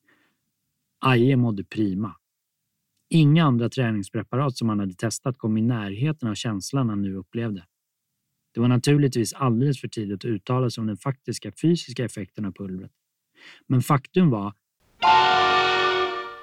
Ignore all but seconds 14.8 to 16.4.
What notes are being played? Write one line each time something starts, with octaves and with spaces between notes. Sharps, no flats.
F#4 A#4 D5 F5 F#5 A5 C6